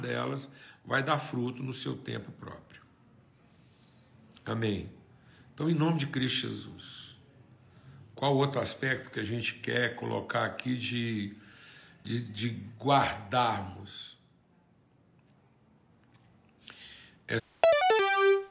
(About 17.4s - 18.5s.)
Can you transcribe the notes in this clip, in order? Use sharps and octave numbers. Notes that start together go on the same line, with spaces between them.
E5
D5
F#5
A4
G4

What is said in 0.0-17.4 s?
delas vai dar fruto no seu tempo próprio. Amém. Então, em nome de Cristo Jesus, qual outro aspecto que a gente quer colocar aqui de, de, de guardarmos? É